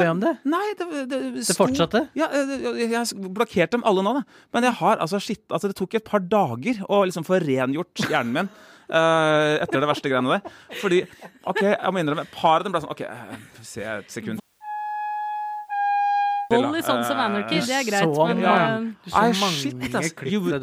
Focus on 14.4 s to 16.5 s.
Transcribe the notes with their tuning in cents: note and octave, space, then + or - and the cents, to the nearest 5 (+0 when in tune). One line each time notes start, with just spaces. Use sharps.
G#5 +25
G#5 -40